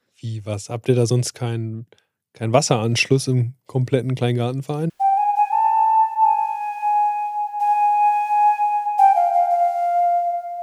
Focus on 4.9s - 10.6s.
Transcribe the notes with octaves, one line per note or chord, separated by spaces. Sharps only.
G5
G#5
G#5
A5
A5
G#5
G#5
G5
F5
F5
F5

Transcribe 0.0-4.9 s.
Wie, was? Habt ihr da sonst keinen kein Wasseranschluss im kompletten Kleingartenverein?